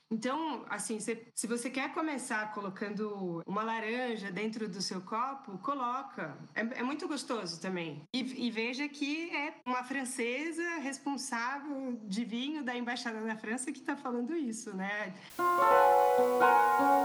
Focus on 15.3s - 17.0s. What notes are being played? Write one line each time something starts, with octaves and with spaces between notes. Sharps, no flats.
F4
A4 C#5
B4 F#5 G#5
B3
A#4 F#5 G#5 C6
C#4